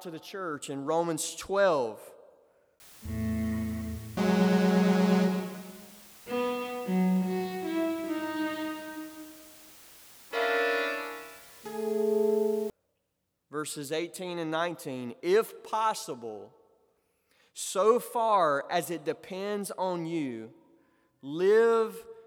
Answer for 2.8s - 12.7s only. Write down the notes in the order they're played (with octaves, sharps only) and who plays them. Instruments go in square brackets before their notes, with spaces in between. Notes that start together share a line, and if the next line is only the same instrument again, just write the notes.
[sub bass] E2 [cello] A2
[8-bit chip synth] F#3 G#3
[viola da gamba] B3
F#3
F#4
E4
D#4
[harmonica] C#4 D4 E4 [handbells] A#4 E5 F5
[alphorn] A3 [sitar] G#4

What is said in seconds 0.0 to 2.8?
to the church in Romans 12,